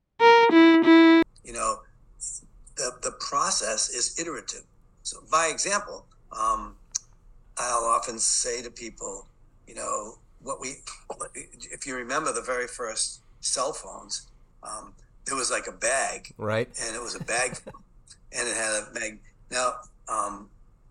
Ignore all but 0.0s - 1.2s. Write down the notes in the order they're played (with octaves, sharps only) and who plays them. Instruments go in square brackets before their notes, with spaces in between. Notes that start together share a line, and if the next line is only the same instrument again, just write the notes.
[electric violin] A#4
E4
E4